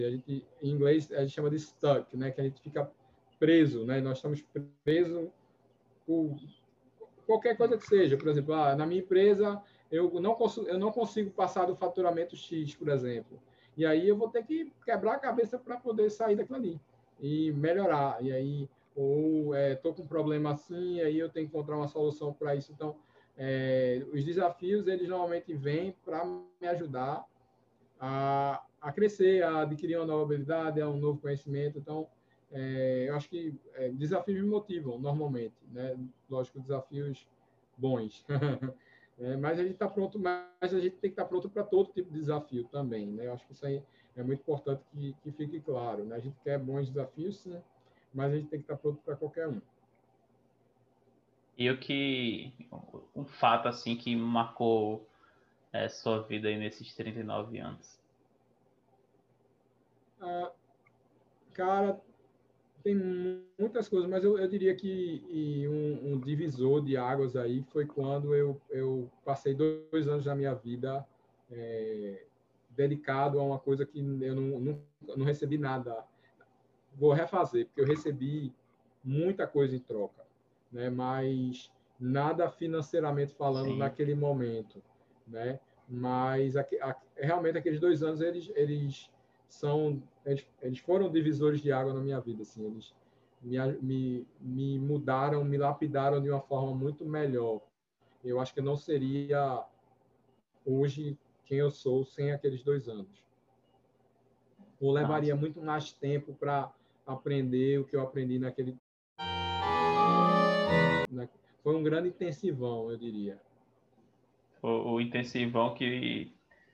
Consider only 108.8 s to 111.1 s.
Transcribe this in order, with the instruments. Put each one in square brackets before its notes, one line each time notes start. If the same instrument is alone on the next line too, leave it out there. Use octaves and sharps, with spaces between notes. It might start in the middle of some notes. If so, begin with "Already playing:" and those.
[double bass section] F2 [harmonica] A#4 G5
[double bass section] E2 A#2 [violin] G#4 [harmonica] B4 D5 A5
[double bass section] F3 A#3 C#4 [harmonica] C4 D#5 D6
[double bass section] G#3 [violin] C#5 D5
[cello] E2 B4 [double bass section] C#3 [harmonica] A#5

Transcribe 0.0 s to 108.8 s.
A gente, em inglês a gente chama de stuck, né? Que a gente fica preso, né? Nós estamos presos por qualquer coisa que seja. Por exemplo, ah, na minha empresa eu não, consigo, eu não consigo passar do faturamento X, por exemplo. E aí eu vou ter que quebrar a cabeça para poder sair daquilo ali e melhorar. E aí, ou estou é, com um problema assim, aí eu tenho que encontrar uma solução para isso. Então, é, os desafios, eles normalmente vêm para me ajudar a, a crescer, a adquirir uma nova habilidade, a um novo conhecimento. Então, é, eu acho que é, desafios me motivam normalmente, né? Lógico, desafios bons. é, mas a gente está pronto, mas a gente tem que estar tá pronto para todo tipo de desafio também, né? Eu acho que isso aí é muito importante que, que fique claro, né? A gente quer bons desafios, sim, mas a gente tem que estar tá pronto para qualquer um. E o que. Um fato assim que marcou é, sua vida aí nesses 39 anos? Ah, cara, tem muitas coisas, mas eu, eu diria que um, um, divisor de águas aí foi quando eu, eu passei dois anos da minha vida é, dedicado a uma coisa que eu não, não, não recebi nada. Vou refazer, porque eu recebi muita coisa em troca né? Mas nada financeiramente falando Sim. naquele momento, né? Mas a, a, realmente aqueles dois anos eles eles são eles, eles, foram divisores de água na minha vida, assim, eles me, me, me mudaram, me lapidaram de uma forma muito melhor. Eu acho que não seria hoje quem eu sou sem aqueles dois anos. ou levaria Nossa. muito mais tempo para aprender o que eu aprendi naquele.